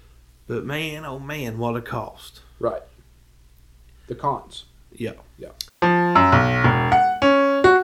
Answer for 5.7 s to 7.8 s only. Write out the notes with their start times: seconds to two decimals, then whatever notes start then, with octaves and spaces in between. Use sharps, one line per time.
5.82 F3
6.15 F#2
6.32 B1
6.64 E1
6.92 F#5
7.22 C#4
7.64 F#4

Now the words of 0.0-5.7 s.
but man, oh man, what a cost. Right. The cons. Yeah, Yeah.